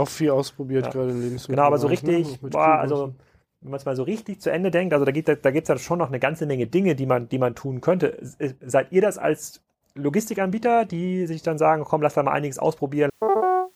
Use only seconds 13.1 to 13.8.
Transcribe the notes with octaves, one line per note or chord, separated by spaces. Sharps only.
A3
G4
A3
F#4